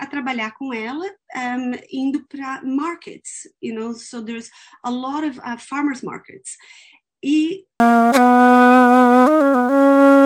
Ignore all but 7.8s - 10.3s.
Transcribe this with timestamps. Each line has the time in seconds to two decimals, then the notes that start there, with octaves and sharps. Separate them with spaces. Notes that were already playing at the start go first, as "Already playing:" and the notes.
Already playing: A#3
8.13 C#4
8.17 B3
9.27 D#4
9.41 C#4
9.54 B3
9.69 C#4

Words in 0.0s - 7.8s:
a trabalhar com ela, um, indo para markets, you know, so there's a lot of uh, farmers markets. E